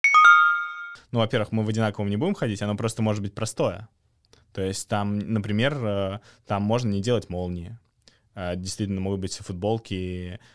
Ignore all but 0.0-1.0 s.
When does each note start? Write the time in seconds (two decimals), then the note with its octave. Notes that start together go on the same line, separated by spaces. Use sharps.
0.04 C#7
0.14 D#6
0.25 F6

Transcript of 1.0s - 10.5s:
ну, во-первых, мы в одинаковом не будем ходить, оно просто может быть простое. То есть там, например, э, там можно не делать молнии. Э, Действительно, могут быть футболки,